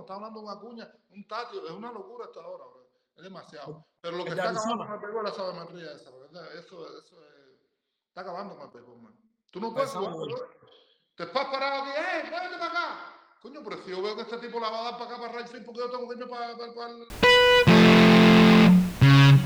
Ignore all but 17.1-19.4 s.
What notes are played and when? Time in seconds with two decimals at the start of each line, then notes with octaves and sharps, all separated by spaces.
17.24 B4
17.68 F3 A3
19.02 C#3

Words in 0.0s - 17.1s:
Está hablando de una cuña, un tatio. Es una locura hasta ahora, bro. Es demasiado. Pero lo que está acabando con el béisbol es la sabermetría esa, ¿verdad? Eso, eso es- está acabando con el béisbol, man. Tú no puedes jugar. Te estás parado aquí, ¡eh! ¡Vete para acá! Coño, pero si yo veo que este tipo la va a dar para acá, para Rayfield, porque yo tengo que irme para, para, para,